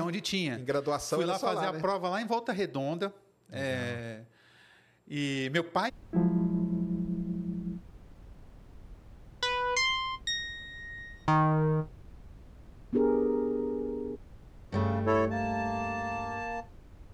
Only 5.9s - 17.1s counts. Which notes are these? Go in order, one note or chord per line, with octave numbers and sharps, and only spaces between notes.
F3 F#3 G#3 E4
B4
C6
A#6
D#3
B3 D4 G4 G#4 A#4
G2 C#3 G3 A3
E4 A4 C#5
A#3 A5